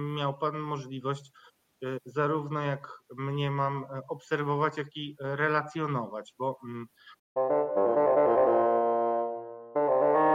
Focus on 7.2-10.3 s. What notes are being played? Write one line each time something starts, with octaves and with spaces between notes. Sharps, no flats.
C3
D3
G2
A#2
D3
C3
D3
A#2
C3
A#2
D3
C3
D3
D#3